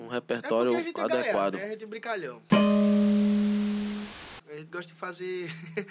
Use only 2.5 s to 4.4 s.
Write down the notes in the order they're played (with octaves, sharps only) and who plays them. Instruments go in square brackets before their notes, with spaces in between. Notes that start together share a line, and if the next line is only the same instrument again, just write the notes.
[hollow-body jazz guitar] G#3 D5 D#5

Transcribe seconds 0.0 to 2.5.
Um É repertório porque a gente é galera, adequado. né? A gente é brincalhão.